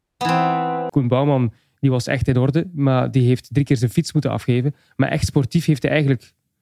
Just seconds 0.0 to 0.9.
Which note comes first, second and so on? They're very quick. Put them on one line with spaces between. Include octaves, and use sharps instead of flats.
B3 E3 C4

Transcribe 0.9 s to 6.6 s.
Koen Bouwman die was echt in orde, maar die heeft drie keer zijn fiets moeten afgeven. Maar echt sportief heeft hij eigenlijk